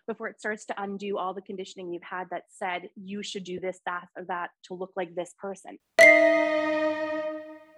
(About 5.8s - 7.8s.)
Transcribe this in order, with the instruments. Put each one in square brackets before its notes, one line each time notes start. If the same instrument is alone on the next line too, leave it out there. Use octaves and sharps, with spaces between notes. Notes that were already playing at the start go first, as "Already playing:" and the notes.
[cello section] D#4 D#5 [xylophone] E5 B6 C7